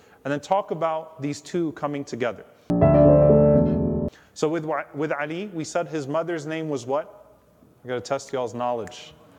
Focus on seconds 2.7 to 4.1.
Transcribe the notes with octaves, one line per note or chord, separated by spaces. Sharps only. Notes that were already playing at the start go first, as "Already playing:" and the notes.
Already playing: A#1
D2 E5
D5
D3 C5
D5
A3
E1
E1